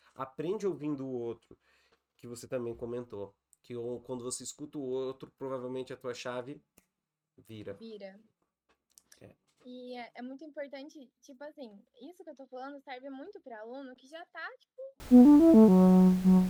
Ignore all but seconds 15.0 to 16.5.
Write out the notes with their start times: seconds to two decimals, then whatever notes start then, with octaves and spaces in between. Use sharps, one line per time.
15.11 B3
15.25 D4
15.40 E4
15.54 A3
15.68 F#3
16.24 F#3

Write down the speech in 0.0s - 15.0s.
aprende ouvindo o outro, que você também comentou. Que quando você escuta o outro, provavelmente a tua chave vira. Vira. E é, é muito importante, tipo assim, isso que eu tô falando serve muito para aluno que já tá, tipo,